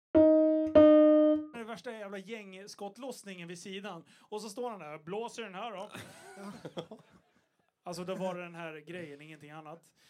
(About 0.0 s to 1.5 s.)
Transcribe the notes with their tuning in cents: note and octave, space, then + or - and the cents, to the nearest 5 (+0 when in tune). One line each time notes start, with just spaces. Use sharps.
D#4 +10
D#4 -35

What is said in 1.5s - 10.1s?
är det värsta jävla gängskottlossningen vid sidan och så står han där blåser den här då. alltså då var det den här grejen, ingenting annat.